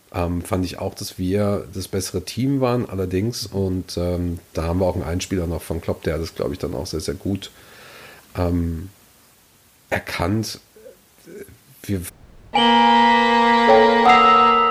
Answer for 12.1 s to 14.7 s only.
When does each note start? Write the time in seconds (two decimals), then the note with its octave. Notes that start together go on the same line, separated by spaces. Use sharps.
12.55 A#3 B4 G#5 F#7 G7
13.67 A4 C#5 G5
14.06 F#5 A5 D#6 E6 C7 F7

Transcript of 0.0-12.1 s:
ähm, fand ich auch, dass wir das bessere Team waren, allerdings. Und ähm, da haben wir auch einen Einspieler noch von Klopp, der das, glaube ich, dann auch sehr, sehr gut ähm, erkannt. Wir